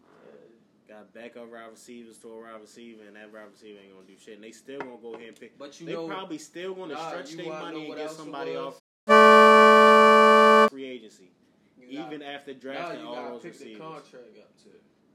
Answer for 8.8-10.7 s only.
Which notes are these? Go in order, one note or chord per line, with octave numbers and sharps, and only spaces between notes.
A3 D5